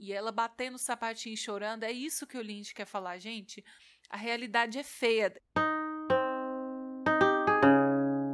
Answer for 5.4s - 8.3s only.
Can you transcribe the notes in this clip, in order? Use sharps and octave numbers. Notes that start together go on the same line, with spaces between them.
D#4
C4
D#4
G4
G#4
C#3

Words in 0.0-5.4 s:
E ela batendo o sapatinho chorando. É isso que o Lynch quer falar, gente. A realidade é feia.